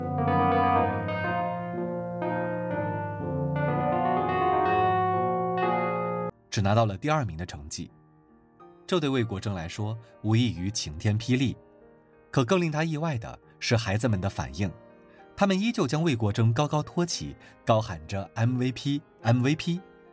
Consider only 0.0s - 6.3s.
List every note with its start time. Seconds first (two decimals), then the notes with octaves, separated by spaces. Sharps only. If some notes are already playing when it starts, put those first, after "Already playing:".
Already playing: F#2 D3 F3 B3
0.18 A#3
0.27 F#2 D#3 B3
0.39 A#3
0.52 B3
0.63 A#3
0.76 G#2 F3 D#4
1.08 D#4
1.24 A#2 F3 F4
1.73 A#2 F3
2.22 A#2 F3 D#4
2.70 G#2 D#3 D4
3.19 F2 D3 F3
3.56 D4
3.68 A#2 F3 B3
3.80 D4
3.92 F4
4.05 F#4
4.16 F2 D#3 G#4
4.29 F#4
4.41 F4
4.53 D#4
4.65 G#2 F3 F#4
5.14 A#2 F3
5.57 F#4
5.62 A#2 F3 G#4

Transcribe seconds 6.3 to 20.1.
只拿到了第二名的成绩。这对魏国征来说无异于晴天霹雳，可更令他意外的是孩子们的反应。他们依旧将魏国征高高托起，高喊着 “MVP，MVP”，